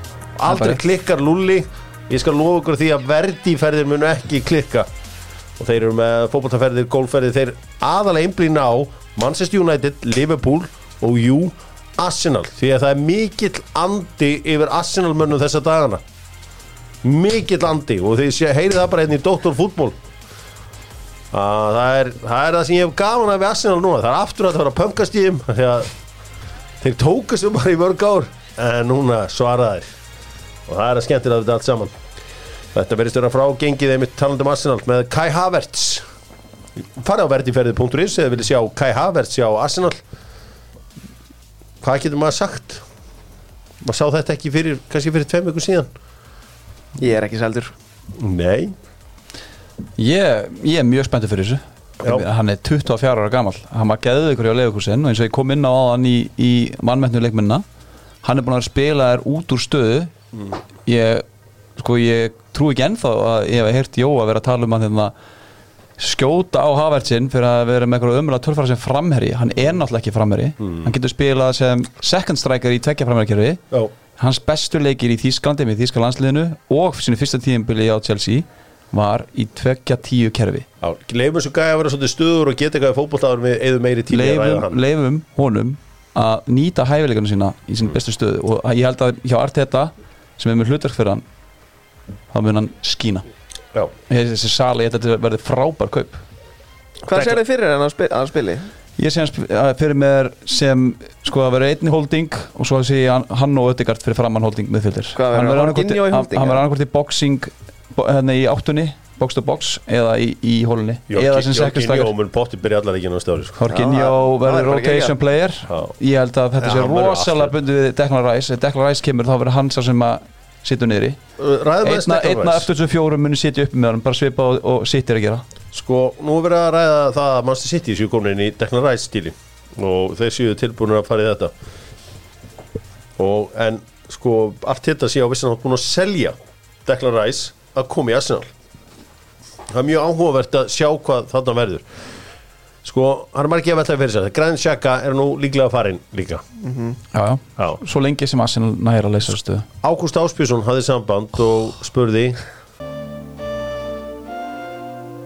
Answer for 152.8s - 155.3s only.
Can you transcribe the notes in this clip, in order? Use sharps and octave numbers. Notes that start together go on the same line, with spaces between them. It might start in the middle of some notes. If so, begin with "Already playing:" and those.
Already playing: D2 D3 A3 C4 D5
B1 B2 A3 D4 A4 D5
B2 B3 D4 F4 C5 F5